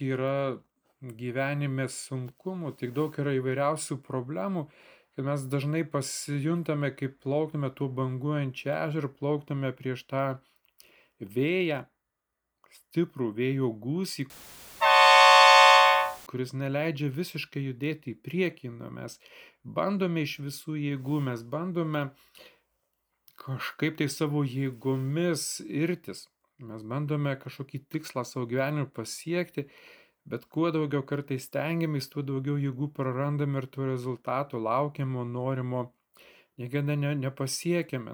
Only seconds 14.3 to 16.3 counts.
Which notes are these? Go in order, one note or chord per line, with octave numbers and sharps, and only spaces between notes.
C#5 D#5 F#5 A5 C6 C#6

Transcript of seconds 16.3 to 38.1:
kuris neleidžia visiškai judėti į priekį. Na, mes bandome iš visų jėgų, mes bandome kažkaip tai savo jėgomis irtis. Mes bandome kažkokį tikslą savo gyvenimui pasiekti, bet kuo daugiau kartais stengiamės, tuo daugiau jėgų prarandame ir tų rezultatų laukiamo, norimo niekada ne, nepasiekėme.